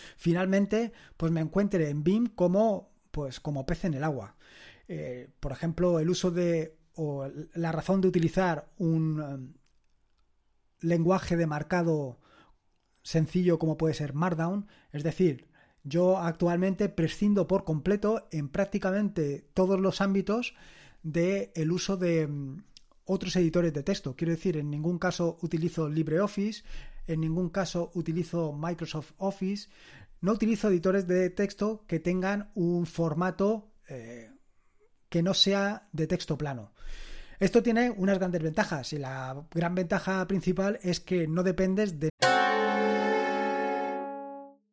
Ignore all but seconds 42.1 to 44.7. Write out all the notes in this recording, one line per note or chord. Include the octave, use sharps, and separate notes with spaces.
G#3 C4 C#4 F#4 A4